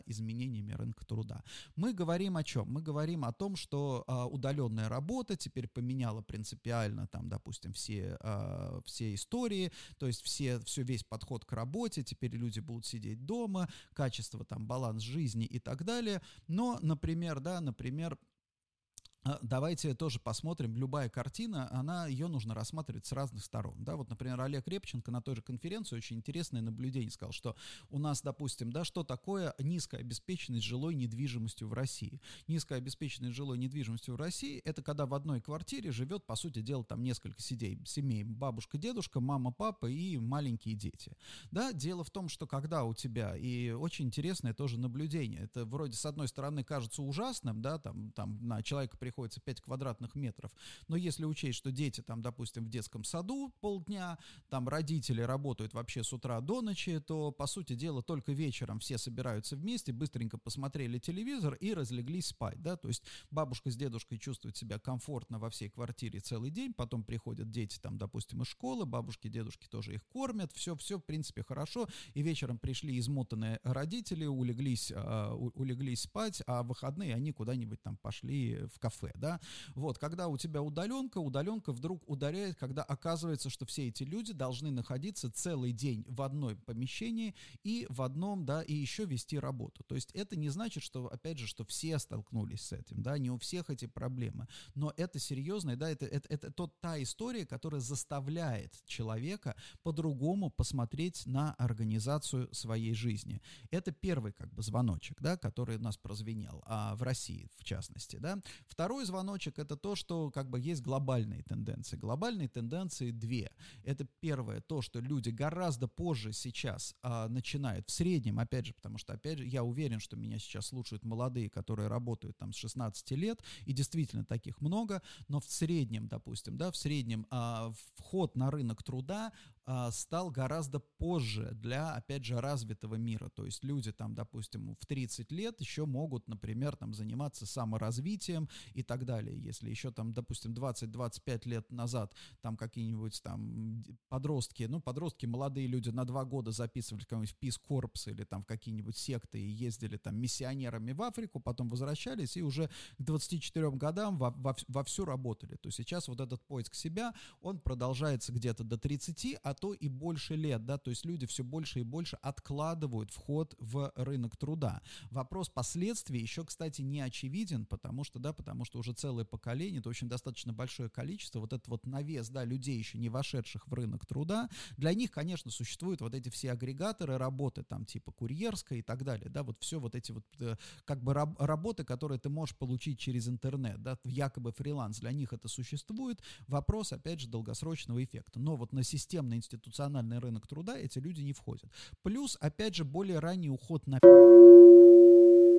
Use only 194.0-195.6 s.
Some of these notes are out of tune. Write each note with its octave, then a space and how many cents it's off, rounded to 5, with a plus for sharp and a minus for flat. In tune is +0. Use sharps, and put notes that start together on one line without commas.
F4 +0 C#5 +0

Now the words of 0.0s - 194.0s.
изменениями рынка труда? Мы говорим о чем? Мы говорим о том, что э, удаленная работа теперь поменяла принципиально, там, допустим, все, э, все истории, то есть все, все, весь подход к работе, теперь люди будут сидеть дома, качество, там, баланс жизни и так далее. Но, например, да, например, давайте тоже посмотрим, любая картина, она, ее нужно рассматривать с разных сторон, да, вот, например, Олег Репченко на той же конференции очень интересное наблюдение сказал, что у нас, допустим, да, что такое низкая обеспеченность жилой недвижимостью в России? Низкая обеспеченность жилой недвижимостью в России, это когда в одной квартире живет, по сути дела, там несколько сидей, семей, бабушка, дедушка, мама, папа и маленькие дети, да, дело в том, что когда у тебя, и очень интересное тоже наблюдение, это вроде с одной стороны кажется ужасным, да, там, там на человека приходит приходится 5 квадратных метров. Но если учесть, что дети там, допустим, в детском саду полдня, там родители работают вообще с утра до ночи, то, по сути дела, только вечером все собираются вместе, быстренько посмотрели телевизор и разлеглись спать, да, то есть бабушка с дедушкой чувствуют себя комфортно во всей квартире целый день, потом приходят дети там, допустим, из школы, бабушки, дедушки тоже их кормят, все, все, в принципе, хорошо, и вечером пришли измотанные родители, улеглись, э, улеглись спать, а в выходные они куда-нибудь там пошли в кафе кафе, да, вот, когда у тебя удаленка, удаленка вдруг ударяет, когда оказывается, что все эти люди должны находиться целый день в одной помещении и в одном, да, и еще вести работу, то есть это не значит, что, опять же, что все столкнулись с этим, да, не у всех эти проблемы, но это серьезно, да, это, это, это тот, та история, которая заставляет человека по-другому посмотреть на организацию своей жизни. Это первый, как бы, звоночек, да, который у нас прозвенел, а в России, в частности, да. Второй Второй звоночек это то, что как бы есть глобальные тенденции. Глобальные тенденции две. Это первое, то, что люди гораздо позже сейчас а, начинают, в среднем, опять же, потому что, опять же, я уверен, что меня сейчас слушают молодые, которые работают там с 16 лет, и действительно таких много, но в среднем, допустим, да, в среднем а, вход на рынок труда а, стал гораздо позже для, опять же, развитого мира. То есть люди там, допустим, в 30 лет еще могут, например, там заниматься саморазвитием и так далее. Если еще там, допустим, 20-25 лет назад там какие-нибудь там подростки, ну, подростки, молодые люди на два года записывались в какой-нибудь Peace Corps или там в какие-нибудь секты и ездили там миссионерами в Африку, потом возвращались и уже к 24 годам во, во, вовсю работали. То сейчас вот этот поиск себя, он продолжается где-то до 30, а то и больше лет, да, то есть люди все больше и больше откладывают вход в рынок труда. Вопрос последствий еще, кстати, не очевиден, потому что, да, потому что уже целое поколение, это очень достаточно большое количество, вот этот вот навес, да, людей, еще не вошедших в рынок труда, для них, конечно, существуют вот эти все агрегаторы работы, там, типа курьерская и так далее, да, вот все вот эти вот, э, как бы, раб работы, которые ты можешь получить через интернет, да, якобы фриланс, для них это существует, вопрос, опять же, долгосрочного эффекта, но вот на системный институциональный рынок труда эти люди не входят. Плюс, опять же, более ранний уход на